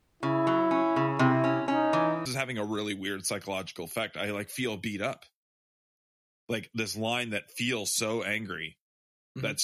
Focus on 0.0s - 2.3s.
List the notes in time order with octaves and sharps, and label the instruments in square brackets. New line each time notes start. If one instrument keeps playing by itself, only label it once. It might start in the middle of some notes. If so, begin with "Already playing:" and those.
[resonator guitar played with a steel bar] C#3 [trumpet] E4
[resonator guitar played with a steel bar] F#3
C#4
C#3
[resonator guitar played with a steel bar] C3 [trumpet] E4
[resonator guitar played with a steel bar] C#4
[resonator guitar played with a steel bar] C#4 [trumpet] D#4
[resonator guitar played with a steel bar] E3